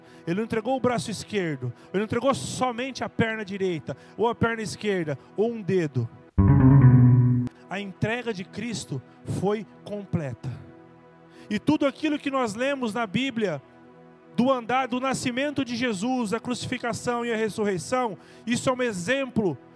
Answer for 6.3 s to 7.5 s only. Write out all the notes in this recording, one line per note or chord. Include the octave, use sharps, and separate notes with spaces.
G2
C#3
C3
C#3
B2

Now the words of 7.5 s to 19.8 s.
A entrega de Cristo foi completa. E tudo aquilo que nós lemos na Bíblia do andar do nascimento de Jesus, a crucificação e a ressurreição, isso é um exemplo